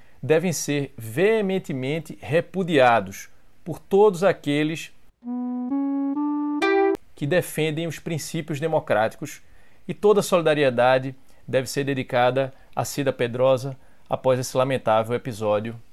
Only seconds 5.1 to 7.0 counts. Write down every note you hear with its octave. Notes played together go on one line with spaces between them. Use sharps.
B3
C#4
D4
E4 G4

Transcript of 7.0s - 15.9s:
que defendem os princípios democráticos e toda solidariedade deve ser dedicada a Cida Pedrosa após esse lamentável episódio.